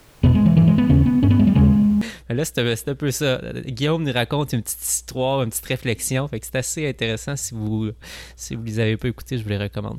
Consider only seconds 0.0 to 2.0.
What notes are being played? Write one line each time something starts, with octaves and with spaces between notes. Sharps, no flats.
E2 B2 B3
G#3
E3
G2 E3
G#3
B3
D#2 C#3 C#4
B3
G2 C#4
B3
G#3
G3
D#2 C#3 G#3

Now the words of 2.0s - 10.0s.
Mais là, c'est un, c'est un peu ça. Guillaume nous raconte une petite histoire, une petite réflexion. Fait que c'est assez intéressant. Si vous si vous les avez pas écoutés, je vous les recommande.